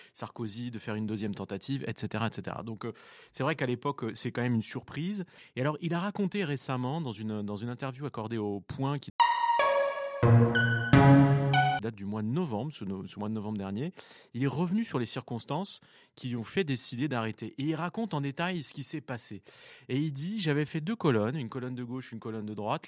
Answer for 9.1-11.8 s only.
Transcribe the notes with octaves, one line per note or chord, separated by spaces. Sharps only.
A#5
C#5
A#2
F#6
C#3
F#5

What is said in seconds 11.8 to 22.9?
date du mois de novembre, ce, ce mois de novembre dernier, il est revenu sur les circonstances qui lui ont fait décider d'arrêter. Et il raconte en détail ce qui s'est passé. Et il dit j'avais fait deux colonnes, une colonne de gauche, une colonne de droite,